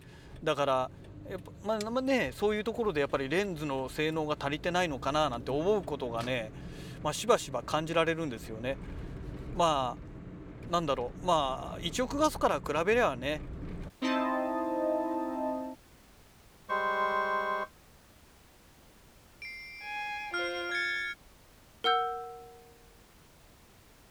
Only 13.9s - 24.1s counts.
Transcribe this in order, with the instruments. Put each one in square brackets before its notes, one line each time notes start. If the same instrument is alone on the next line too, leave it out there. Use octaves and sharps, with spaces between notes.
[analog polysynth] C4 D#4 E4 C5 D#5 A5
[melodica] G3 G#3 C5 C#6
[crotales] C7 D7
[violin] G#5
[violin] F4 C5 [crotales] F6
[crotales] G#6 C#7 [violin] A6
[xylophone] A#4 F#5 E6 G6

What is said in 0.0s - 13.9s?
だからやっぱまあねそういうところでやっぱりレンズの性能が足りてないのかななんて思うことがね、まあ、しばしば感じられるんですよね。まあなんだろう。まあ1億画素から比べればね